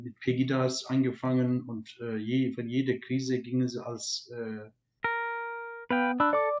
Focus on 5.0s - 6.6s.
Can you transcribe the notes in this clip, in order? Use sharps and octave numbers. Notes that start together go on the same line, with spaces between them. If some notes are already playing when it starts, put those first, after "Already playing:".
A#4
B3 B4 F5 G5
D4 B5 E6 F#6
A4 D5 D6